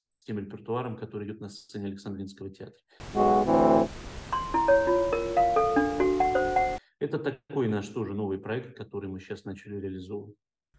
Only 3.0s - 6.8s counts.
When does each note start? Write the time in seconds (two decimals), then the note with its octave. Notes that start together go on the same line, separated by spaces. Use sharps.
3.14 B1 G#3 F#4
3.46 D2 A2 E3 C4
4.33 C6
4.54 E4
4.68 C#5
4.87 F4
5.13 A#4
5.37 F5
5.56 A4
5.76 D4
6.00 F#4
6.20 F#5
6.35 C5
6.56 F#5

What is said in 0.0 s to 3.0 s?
тем репертуаром, который идет на сцене Александринского театра.